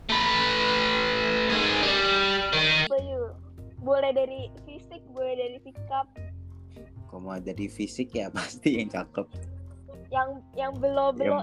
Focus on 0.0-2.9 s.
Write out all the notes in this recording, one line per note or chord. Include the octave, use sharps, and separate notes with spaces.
A3 B4
D#3 G#4
G3
D#3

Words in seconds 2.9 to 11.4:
tipe you boleh dari fisik boleh dari sikap kalau mau dari fisik ya pasti yang cakep yang yang belo belo